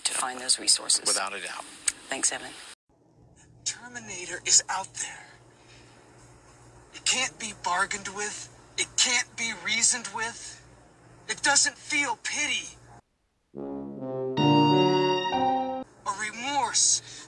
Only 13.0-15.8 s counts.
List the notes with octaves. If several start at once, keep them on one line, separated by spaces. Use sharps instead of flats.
C#2
C3
A#2 D3 A#5
F#3
C4 G5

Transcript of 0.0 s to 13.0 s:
To find those resources. Without a doubt. Thanks, Evan. Terminator is out there. It can't be bargained with. It can't be reasoned with. It doesn't feel pity